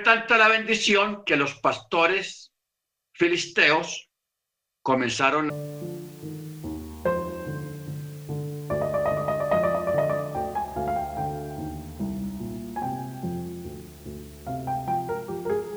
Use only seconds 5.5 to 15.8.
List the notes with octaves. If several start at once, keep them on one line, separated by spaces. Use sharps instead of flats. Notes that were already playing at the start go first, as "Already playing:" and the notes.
Already playing: D3 D5
F3
D#3
D#2
F2 C5
D3
D3
D3
D2 D5
D#5
D5
D3 D#5
D5
D#5
D5
F2 D#5
D5
D#5
D5
D3 D#5
D5
D2 G5
G#5
D2 F5
F5
G5
D3 G5
D#2
C2
A#2
G#5
C3 G5
F2
D2
D2
C3 F5
G5
F3 G5
A#4
F3 G4
A#4
G#4